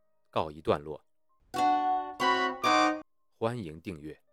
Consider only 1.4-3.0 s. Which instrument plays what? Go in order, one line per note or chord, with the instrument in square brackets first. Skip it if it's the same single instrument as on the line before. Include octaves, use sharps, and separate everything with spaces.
[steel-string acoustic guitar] D4 F#4 F#5
[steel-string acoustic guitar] A2 C4 C#5 [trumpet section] F#4 B5
[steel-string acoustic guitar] D#3 C5 C#5 [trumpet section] D#4 F#5 D6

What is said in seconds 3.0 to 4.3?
欢迎订阅。